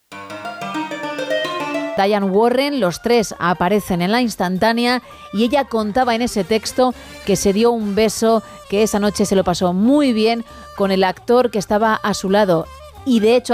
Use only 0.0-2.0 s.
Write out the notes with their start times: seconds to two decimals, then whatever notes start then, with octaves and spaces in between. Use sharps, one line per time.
0.12 G2
0.30 G#2
0.45 F5
0.61 G3
0.74 D#4
0.91 D5
1.03 D4
1.18 C5
1.30 D#5
1.44 F4
1.60 D4
1.74 E5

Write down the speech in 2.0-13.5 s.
Diane Warren. Los tres aparecen en la instantánea y ella contaba en ese texto que se dio un beso, que esa noche se lo pasó muy bien con el actor que estaba a su lado. Y de hecho